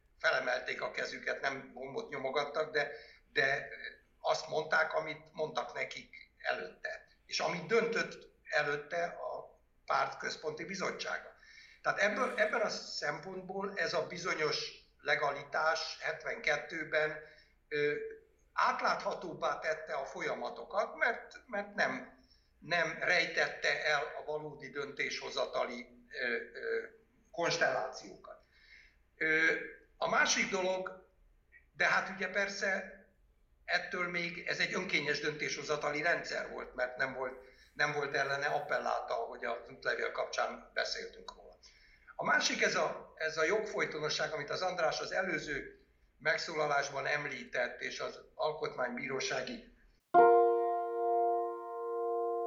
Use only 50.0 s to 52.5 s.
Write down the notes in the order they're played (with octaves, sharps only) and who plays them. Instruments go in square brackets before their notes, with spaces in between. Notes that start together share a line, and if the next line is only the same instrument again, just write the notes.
[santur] F4 A#4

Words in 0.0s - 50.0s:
felemelték a kezüket, nem bombot nyomogattak, de, de azt mondták, amit mondtak nekik előtte. És amit döntött előtte a párt központi bizottsága. Tehát ebből, ebben a szempontból ez a bizonyos legalitás 72-ben átláthatóbbá tette a folyamatokat, mert, mert nem, nem rejtette el a valódi döntéshozatali ö, ö, konstellációkat. Ö, a másik dolog, de hát ugye persze ettől még ez egy önkényes döntéshozatali rendszer volt, mert nem volt, nem volt ellene appelláta, ahogy a útlevél kapcsán beszéltünk róla. A másik ez a, ez a jogfolytonosság, amit az András az előző megszólalásban említett, és az alkotmánybírósági